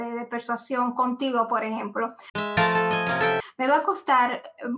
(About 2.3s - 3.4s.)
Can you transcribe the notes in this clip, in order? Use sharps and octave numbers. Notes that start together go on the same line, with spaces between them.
G#3 E5
F3 A3 F4 A#4 F5 A5
A4
D#5 G#5
C3 A#3 C#4
A4 E5 G5